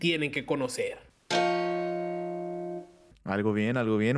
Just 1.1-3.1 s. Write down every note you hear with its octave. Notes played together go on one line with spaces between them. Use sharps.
F3 D#4 C#5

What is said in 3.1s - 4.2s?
Algo bien, algo bien.